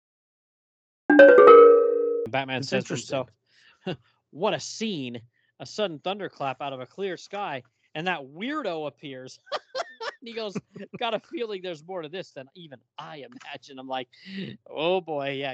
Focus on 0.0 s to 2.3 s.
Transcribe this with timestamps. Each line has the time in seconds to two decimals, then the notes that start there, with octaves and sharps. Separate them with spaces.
1.10 D4
1.19 C#5
1.28 B4
1.38 G#4
1.47 A#4